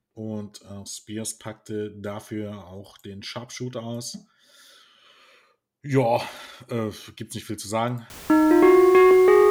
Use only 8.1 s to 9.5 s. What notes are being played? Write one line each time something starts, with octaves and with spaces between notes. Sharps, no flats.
D#4
F4
F#4
F#4
F#4
G#4